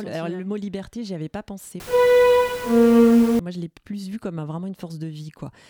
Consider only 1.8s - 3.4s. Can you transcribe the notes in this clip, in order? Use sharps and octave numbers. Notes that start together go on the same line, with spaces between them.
B4
A#3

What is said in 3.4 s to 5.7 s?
Moi, je l'ai plus vu comme vraiment une force de vie, quoi.